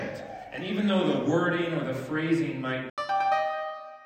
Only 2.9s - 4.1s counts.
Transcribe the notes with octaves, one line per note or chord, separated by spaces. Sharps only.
D5
G5
G5
D#5